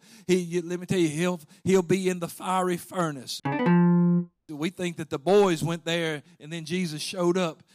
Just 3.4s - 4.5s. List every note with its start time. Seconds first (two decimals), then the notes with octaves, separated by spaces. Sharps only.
3.45 C#3
3.52 D4
3.59 B3
3.66 F3